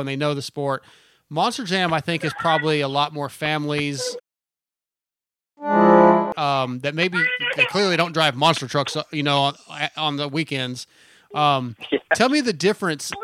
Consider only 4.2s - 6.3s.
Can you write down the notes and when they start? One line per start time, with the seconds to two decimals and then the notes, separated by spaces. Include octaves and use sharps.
5.60 D4
5.65 G#3
5.69 F3
5.74 E4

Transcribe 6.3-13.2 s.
um, that maybe they clearly don't drive monster trucks, you know, on, on the weekends. Um, Tell me the difference